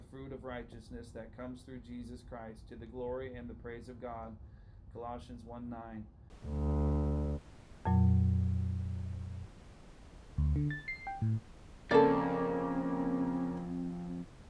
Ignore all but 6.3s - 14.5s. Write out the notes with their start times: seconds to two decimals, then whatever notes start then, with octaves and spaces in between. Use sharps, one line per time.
6.46 D2
7.85 F2 A#2 F#3
10.38 D2
10.56 D3
10.70 A6
10.88 C7
11.07 G5
11.22 A2
11.91 F2 C#3 A#3 C4 A4 D5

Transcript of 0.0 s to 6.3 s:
fruit of righteousness that comes through Jesus Christ, to the glory and the praise of God. Colossians 1 9.